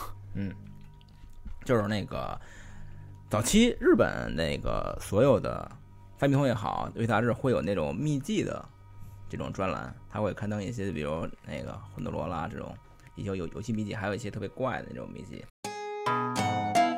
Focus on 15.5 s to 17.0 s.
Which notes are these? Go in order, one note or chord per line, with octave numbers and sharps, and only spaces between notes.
G#4
B2
F2 G#2 F#5
B2 E4 F5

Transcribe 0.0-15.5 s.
嗯，就是那个早期日本那个所有的发明通也好，游戏杂志会有那种秘籍的这种专栏，它会刊登一些，比如那个魂斗罗啦这种一些游游戏秘籍，还有一些特别怪的那种秘籍。